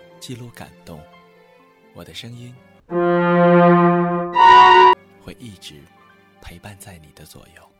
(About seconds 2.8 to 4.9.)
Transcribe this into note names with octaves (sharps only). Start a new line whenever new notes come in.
F3
F#4 A#5 B5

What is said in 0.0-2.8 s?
记录感动。我的声音